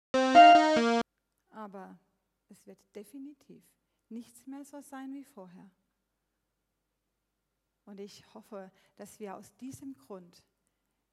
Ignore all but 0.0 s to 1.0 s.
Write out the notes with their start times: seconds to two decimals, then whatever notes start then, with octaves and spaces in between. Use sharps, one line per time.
0.14 C4
0.35 D#4 F5
0.55 D#4
0.76 A#3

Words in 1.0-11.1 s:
Aber es wird definitiv nichts mehr so sein wie vorher. Und ich hoffe, dass wir aus diesem Grund